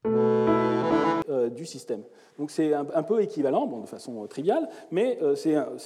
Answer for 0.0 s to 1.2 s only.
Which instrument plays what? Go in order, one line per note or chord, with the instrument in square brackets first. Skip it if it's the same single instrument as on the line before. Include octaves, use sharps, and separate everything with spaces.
[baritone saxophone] B2 [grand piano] A3
[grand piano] E4
[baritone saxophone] E3
[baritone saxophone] D3 [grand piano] E4
[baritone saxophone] E3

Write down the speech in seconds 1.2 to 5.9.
euh, du système. Donc c'est un, peu équivalent, de façon triviale, mais c'est